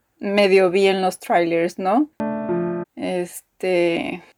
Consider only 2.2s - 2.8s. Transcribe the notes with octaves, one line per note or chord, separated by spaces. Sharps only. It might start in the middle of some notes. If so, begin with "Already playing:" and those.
Already playing: A3 D4
F3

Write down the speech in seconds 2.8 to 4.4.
Este.